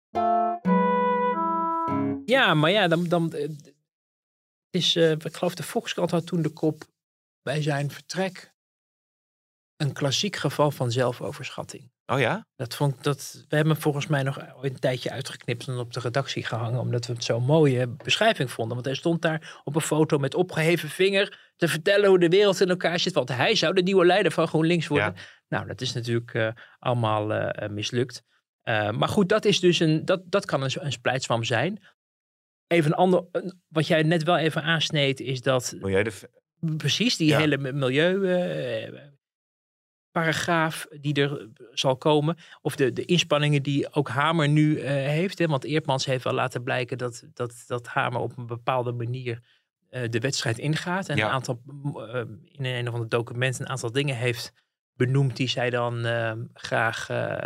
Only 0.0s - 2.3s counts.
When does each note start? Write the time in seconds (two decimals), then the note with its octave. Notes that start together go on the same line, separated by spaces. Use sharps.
0.15 A3 F4 F5 G5
0.65 F#3 G#3 B4
1.34 E4
1.88 G#2 C#3